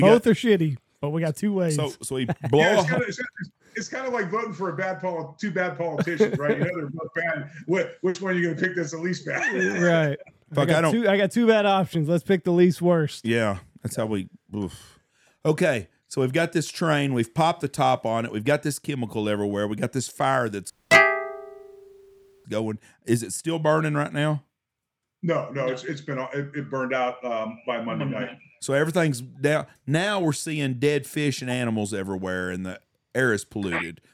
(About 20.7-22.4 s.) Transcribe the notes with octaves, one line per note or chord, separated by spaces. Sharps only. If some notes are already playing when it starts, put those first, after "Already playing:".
G4 G#4 E5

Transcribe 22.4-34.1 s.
going. Is it still burning right now? No, no, it's it's been it, it burned out um, by Monday night. So everything's down. Now we're seeing dead fish and animals everywhere, and the air is polluted.